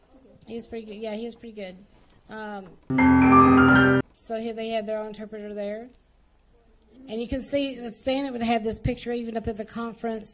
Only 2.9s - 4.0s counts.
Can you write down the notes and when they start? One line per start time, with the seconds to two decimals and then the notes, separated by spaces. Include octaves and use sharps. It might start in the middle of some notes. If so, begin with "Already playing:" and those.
Already playing: C3
2.98 F2 C7
3.21 F1 D7
3.32 D6
3.40 D#6
3.46 C3
3.58 F6
3.68 G3 F6
3.75 G6